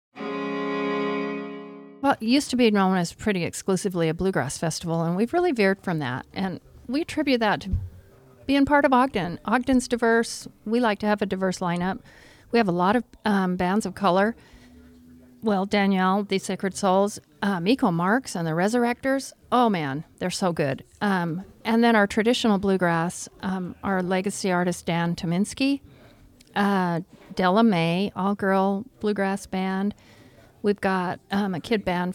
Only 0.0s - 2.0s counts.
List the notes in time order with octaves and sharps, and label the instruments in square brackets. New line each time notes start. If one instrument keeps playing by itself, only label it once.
[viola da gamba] F3 G#3 C#4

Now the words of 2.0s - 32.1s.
uh, used to be known as pretty exclusively a bluegrass festival, and we've really veered from that. And we attribute that to being part of Ogden. Ogden's diverse. We like to have a diverse lineup. We have a lot of um, bands of color well, Danielle, the Sacred Souls, uh, Miko Marks, and the Resurrectors. Oh man, they're so good. Um, and then our traditional bluegrass, um, our legacy artist Dan Tyminski, uh, Della Mae, all girl bluegrass band. We've got um, a kid band